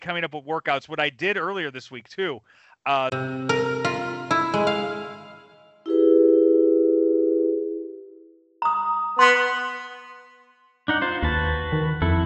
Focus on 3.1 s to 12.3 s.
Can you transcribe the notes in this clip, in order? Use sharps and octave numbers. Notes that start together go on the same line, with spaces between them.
C3
A#4
F4
E4
G#3
F5
E4 G4 G#4 B4
A#5 D#6
B3 C6
D4 D#4 F#5
F4 C5
D#2 F#4 B4 A5
D#3
F2 E4 A4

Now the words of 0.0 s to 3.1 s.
coming up with workouts. What I did earlier this week too, uh,